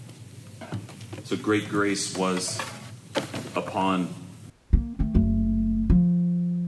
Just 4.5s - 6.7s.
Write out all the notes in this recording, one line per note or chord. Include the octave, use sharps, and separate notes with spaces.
A#3
D#3 A3
F#1 A3
F3